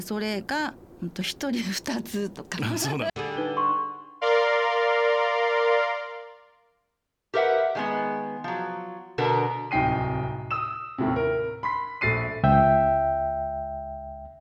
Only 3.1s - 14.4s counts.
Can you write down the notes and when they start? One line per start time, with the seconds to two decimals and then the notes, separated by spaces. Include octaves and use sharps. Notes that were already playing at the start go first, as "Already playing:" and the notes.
3.16 D3 G3 G#4
3.37 D#4 B4 G7
3.57 C6 C#6
4.21 A#4 D5 F5 C6
7.34 G4 A#4 B4 E5 F#5
7.75 D#3 G#3 B3
8.44 F3 F#3
9.18 B2 D3 B3 A4 A#4
9.71 D1 C2 D#4 G5 C7 D#7
10.51 D#6 E6 E7
10.98 D#2 A2 C3
11.16 A#4
11.63 B5 C6 B6
12.01 A#1 A3 A6 C7 D#7
12.43 C#2 E5 G5